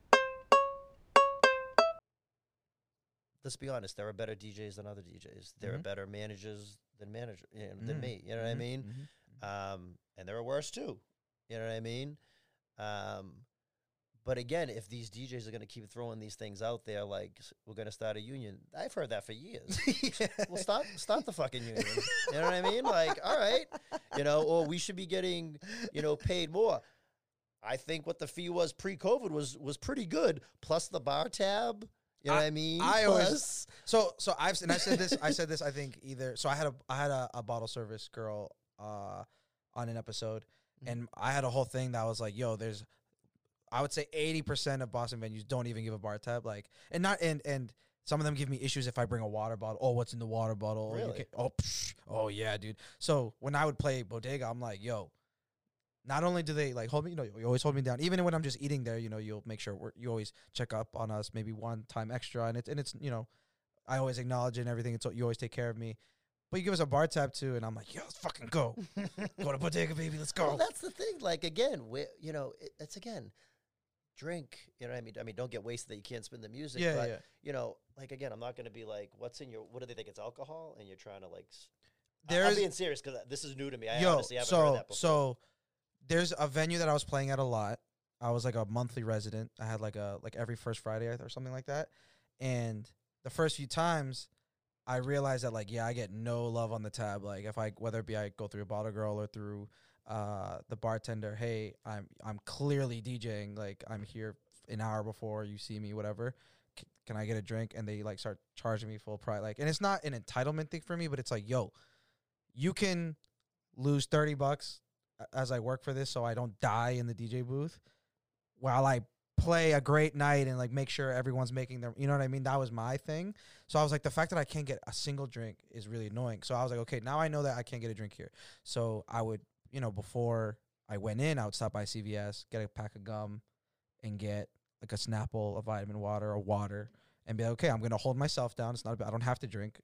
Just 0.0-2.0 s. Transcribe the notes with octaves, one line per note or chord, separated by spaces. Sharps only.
C5
C#5
C#5
C5
E5